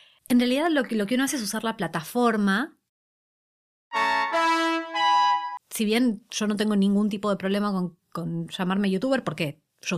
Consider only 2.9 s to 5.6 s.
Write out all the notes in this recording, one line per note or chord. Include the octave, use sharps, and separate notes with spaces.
A3 C#4 A5 A#5 C#6
E4
G#5 B5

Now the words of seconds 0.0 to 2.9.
en realidad lo que, lo que uno hace es usar la plataforma.